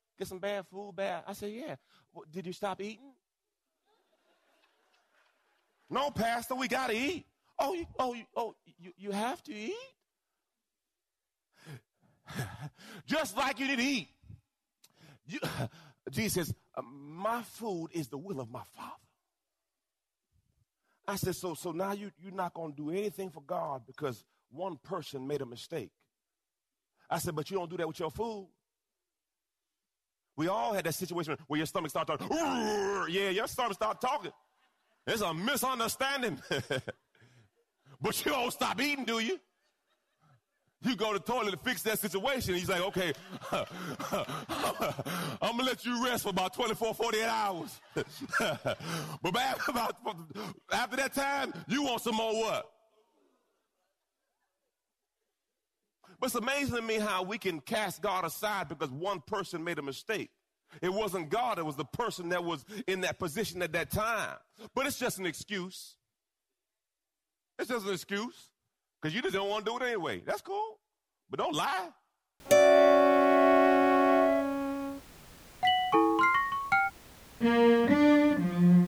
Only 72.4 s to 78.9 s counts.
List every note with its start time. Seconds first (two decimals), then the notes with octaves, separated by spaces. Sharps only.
72.51 C#4 F#4 D5 E5
75.63 F#5 B6 F#7
75.92 E4 A4 G#5 C#6
76.19 C6 F6 C7
76.34 C#6 A#6
76.52 C#6
76.72 G5 F6 C#7
77.41 A#3
77.90 D4
78.39 F3